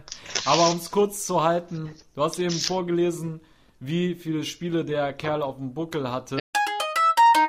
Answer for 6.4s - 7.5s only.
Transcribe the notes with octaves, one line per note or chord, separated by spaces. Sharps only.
G#5
G#4
D#5
E5
A#5
D#4